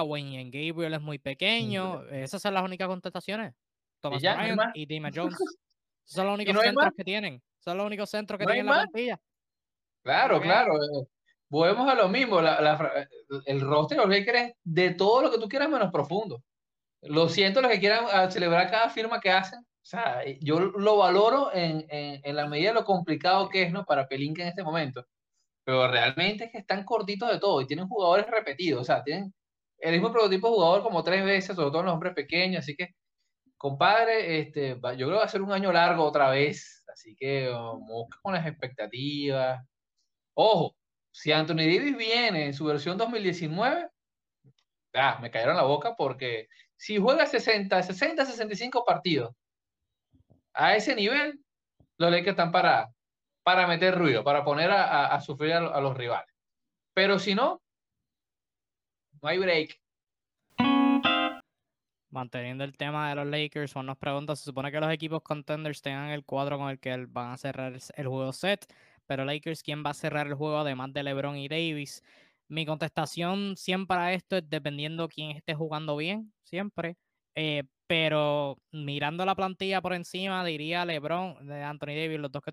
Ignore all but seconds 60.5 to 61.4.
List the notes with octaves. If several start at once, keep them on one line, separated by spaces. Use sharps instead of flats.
B3 C#4
C4 D#4 E5 F5